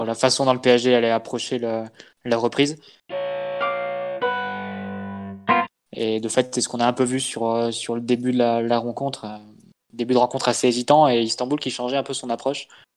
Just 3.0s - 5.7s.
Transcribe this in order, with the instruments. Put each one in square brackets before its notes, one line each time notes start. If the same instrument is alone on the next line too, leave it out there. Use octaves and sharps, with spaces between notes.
[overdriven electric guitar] F4 C#5
[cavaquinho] F5 D6
[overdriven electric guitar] G2 F#5 [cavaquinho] B4
[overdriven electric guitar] G2 A#5 [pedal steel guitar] A#3 B3 F4 [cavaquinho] C5